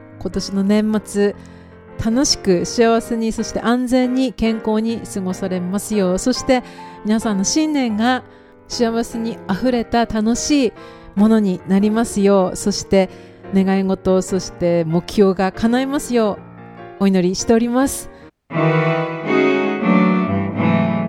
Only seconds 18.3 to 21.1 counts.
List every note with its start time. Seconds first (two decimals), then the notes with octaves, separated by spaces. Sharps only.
18.52 D#3 E3 F#4 B4
19.25 G#3 A3 C#4 D#4 F#4 G#4
19.80 E3 F#3 A3 A#3 C#4 D4
20.24 G2 E3
20.53 G#2 C3 E3 F#3 G#3 A3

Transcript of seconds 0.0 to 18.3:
今年の年末楽しく幸せにそして安全に健康に過ごされますようそして皆さんの新年が幸せにあふれた楽しいものになりますようそして願い事そして目標が叶いますようお祈りしております